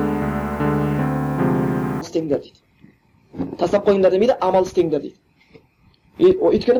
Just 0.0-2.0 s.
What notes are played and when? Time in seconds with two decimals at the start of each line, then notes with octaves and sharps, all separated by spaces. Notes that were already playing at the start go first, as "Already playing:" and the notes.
Already playing: D2 D3 G#3 B3 D4
0.22 D2
0.60 D3 G#3
0.99 D2 C4
1.38 C3 F3 G#3